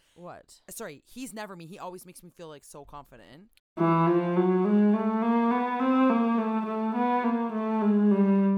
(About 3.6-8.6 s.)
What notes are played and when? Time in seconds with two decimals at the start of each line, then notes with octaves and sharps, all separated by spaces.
3.78 E3
4.06 F3
4.36 F#3
4.64 G#3
4.93 A3
5.22 A#3
5.51 B3
5.80 C4
6.09 A#3
6.38 A3
6.66 A3
6.95 B3
7.24 A#3
7.53 A3
7.82 G#3
8.11 G3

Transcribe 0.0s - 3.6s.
What? Sorry, he's never me. He always makes me feel like so confident.